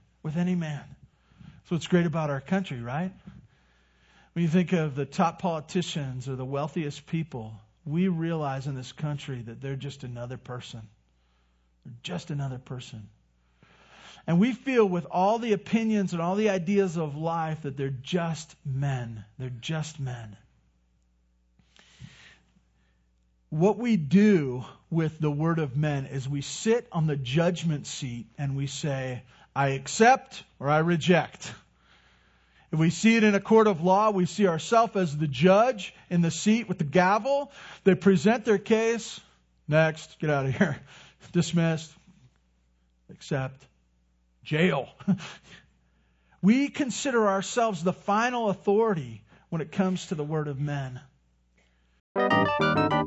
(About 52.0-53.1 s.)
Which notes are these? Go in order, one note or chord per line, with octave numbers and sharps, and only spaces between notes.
G3 B3 D#5
A1 G2 G4 D#5 A#5
D5 A5
D#2 G3 D6 F6 F#6
G#1 D3 D#4 E6
D#2 D4 G4 B5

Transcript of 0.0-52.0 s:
with any man. That's what's great about our country, right? When you think of the top politicians or the wealthiest people, we realize in this country that they're just another person. They're just another person. And we feel with all the opinions and all the ideas of life that they're just men. They're just men what we do with the word of men is we sit on the judgment seat and we say, I accept or I reject. If we see it in a court of law, we see ourselves as the judge in the seat with the gavel. They present their case. Next, get out of here. Dismissed. Accept. Jail. we consider ourselves the final authority when it comes to the word of men.